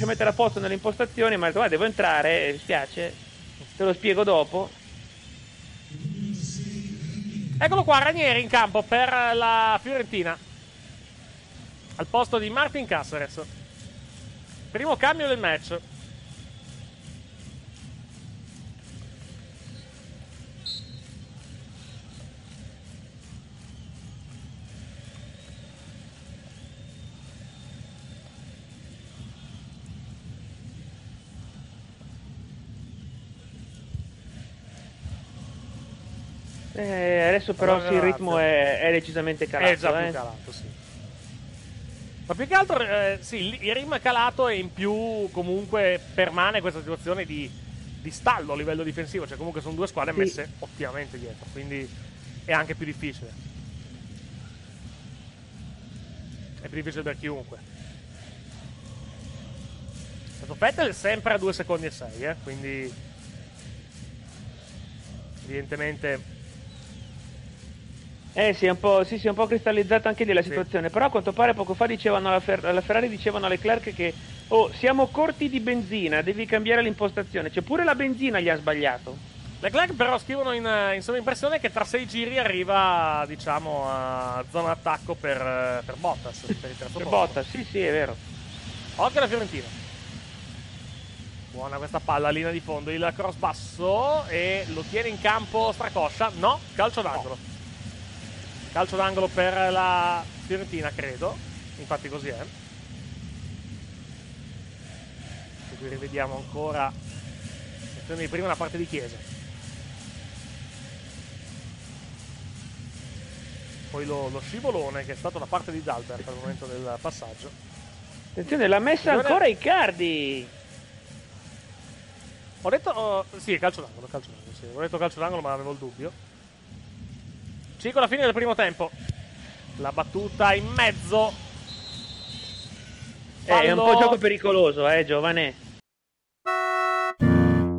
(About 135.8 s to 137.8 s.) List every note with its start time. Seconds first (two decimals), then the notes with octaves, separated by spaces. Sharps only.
136.46 F#4 E5 E6
137.21 F2 A#2 D#3 A#3 D5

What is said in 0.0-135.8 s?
a mettere a posto nelle impostazioni, ma ha detto, "Guarda, devo entrare, eh, mi spiace, te lo spiego dopo. Eccolo qua, Ranieri in campo per la Fiorentina. Al posto di Martin Caceres. Primo cambio del match. Eh, adesso però Allora, sì, il ritmo è, è decisamente calato. è già eh. più calato, sì. Ma più che altro, eh, sì, il- rim è calato e in più comunque permane questa situazione di, di stallo a livello difensivo. Cioè comunque sono due squadre Sì. messe ottimamente dietro, quindi è anche più difficile. È più difficile per chiunque. Stato Vettel è sempre a 2 secondi e 6, eh, quindi evidentemente Eh sì, è un po', sì, sì, è un po' cristallizzata anche lì la situazione. Però a quanto pare poco fa dicevano alla, Fer- alla Ferrari dicevano a Leclerc che oh, siamo corti di benzina, devi cambiare l'impostazione. Cioè pure la benzina gli ha sbagliato. Leclerc però scrivono in, eh, in sovraimpressione che tra sei giri arriva diciamo a zona attacco per, eh, per Bottas per il terzo Per posto. Botta, sì, sì, è vero. Occhio alla Fiorentina buona questa palla linea di fondo il cross basso e lo tiene in campo Stracoscia no calcio d'angolo calcio d'angolo per la Fiorentina credo infatti così è e qui rivediamo ancora l'azione di prima da parte di Chiesa poi lo, lo scivolone che è stato da parte di Dalbert al momento del passaggio Attenzione, l'ha messa Attenzione. ancora Icardi. Ho detto. oh, sì, calcio d'angolo, calcio d'angolo. Sì. Ho detto calcio d'angolo, ma avevo il dubbio. Cico alla fine del primo tempo. La battuta in mezzo. Eh, è un Fallo- po' gioco pericoloso, eh, giovane.